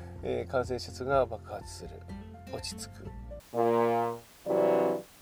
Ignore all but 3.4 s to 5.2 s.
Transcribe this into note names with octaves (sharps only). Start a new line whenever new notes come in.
A#2
G2 C3 E3 F#3 C4 D5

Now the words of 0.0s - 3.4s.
えー、感染者数が爆発する。落ち着く。